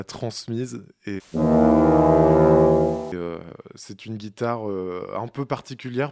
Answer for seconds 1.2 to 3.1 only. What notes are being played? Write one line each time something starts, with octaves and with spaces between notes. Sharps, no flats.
D#2 E3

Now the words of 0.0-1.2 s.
transmise. Et